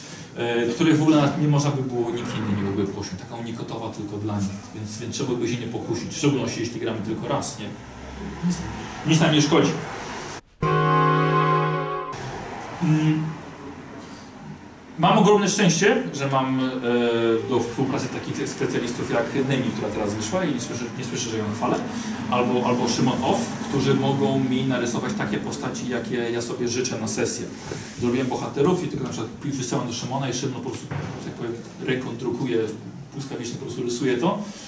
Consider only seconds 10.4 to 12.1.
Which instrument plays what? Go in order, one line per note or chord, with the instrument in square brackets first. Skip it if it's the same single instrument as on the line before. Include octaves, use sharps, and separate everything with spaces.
[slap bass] D#3 [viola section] C#4 G#4 C5 [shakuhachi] F#4 [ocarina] C6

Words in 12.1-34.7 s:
Mm. Mam ogromne szczęście, że mam e, do współpracy takich specjalistów jak Nemi, która teraz wyszła i nie słyszę, nie słyszę że ją chwalę, albo, albo Szymon Off, którzy mogą mi narysować takie postaci, jakie ja sobie życzę na sesję. Zrobiłem bohaterów i tylko na przykład wysyłam do Szymona i Szymon po prostu, tak powiem, rekontrukuje, błyskawicznie po prostu rysuje to